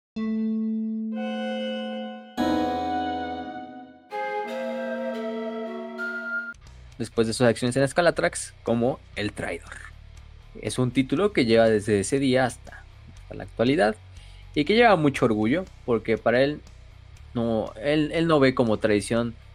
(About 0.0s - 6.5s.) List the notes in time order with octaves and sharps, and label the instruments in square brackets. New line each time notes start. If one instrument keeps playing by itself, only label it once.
[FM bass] A3
[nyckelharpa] C5 F#5
[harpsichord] E2 E3 G#5 [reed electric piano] B3 C4 [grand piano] D#4 [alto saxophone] F#5
[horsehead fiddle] G#4 C5 [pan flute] G#5
[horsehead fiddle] A#3 E5 [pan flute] C5
[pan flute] A4
F#4
F6